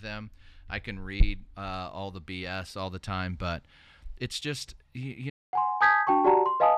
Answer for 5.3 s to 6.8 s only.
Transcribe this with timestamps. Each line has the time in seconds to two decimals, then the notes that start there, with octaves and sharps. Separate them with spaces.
5.53 F#5 G#5 C6
5.81 G#5 A5 D#6 G6 G#6 B6
6.07 D4 F#4 G5 A5 C#6
6.25 F#4 G4 D5 F#5 A5 A#5
6.46 C6
6.60 B4 D#5 F5 G#5 A5 D#6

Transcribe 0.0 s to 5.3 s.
them. I can read uh, all the BS all the time, but it's just you, you